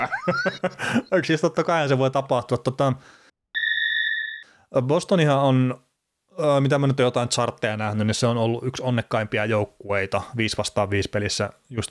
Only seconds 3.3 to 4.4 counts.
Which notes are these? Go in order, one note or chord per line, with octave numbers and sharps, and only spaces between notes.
A6 A#6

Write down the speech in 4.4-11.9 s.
Bostonihan on, mitä mä nyt olen jotain chartteja nähnyt, niin se on ollut yksi onnekkaimpia joukkueita 5 vastaan 5 pelissä just